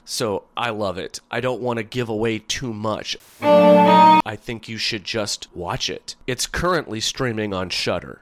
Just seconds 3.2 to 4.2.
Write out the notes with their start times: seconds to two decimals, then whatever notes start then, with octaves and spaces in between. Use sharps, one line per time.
3.42 A#2 F#3 A3 D4
3.86 D#4